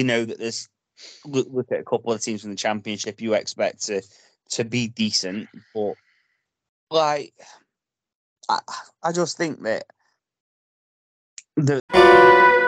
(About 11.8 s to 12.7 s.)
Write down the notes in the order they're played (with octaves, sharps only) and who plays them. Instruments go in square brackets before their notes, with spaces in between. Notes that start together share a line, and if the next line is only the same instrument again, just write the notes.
[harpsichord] F#3 F4 D5 [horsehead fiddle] B4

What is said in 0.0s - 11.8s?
know that there's look, look at a couple of teams in the championship you expect to to be decent, but like I I just think that they're,